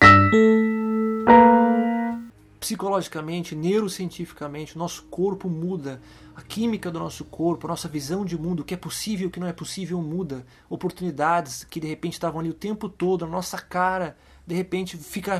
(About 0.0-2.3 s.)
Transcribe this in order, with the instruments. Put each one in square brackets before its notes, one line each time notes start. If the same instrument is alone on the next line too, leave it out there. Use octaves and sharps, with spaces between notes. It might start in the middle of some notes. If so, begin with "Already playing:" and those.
[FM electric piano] G2 D4 [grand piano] E6 A#6 B6
[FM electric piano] A3 A4
[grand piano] A#3 B4 A#5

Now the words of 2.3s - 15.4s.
Psicologicamente, neurocientificamente, nosso corpo muda. A química do nosso corpo, a nossa visão de mundo, o que é possível o que não é possível muda. Oportunidades que de repente estavam ali o tempo todo, a nossa cara, de repente fica,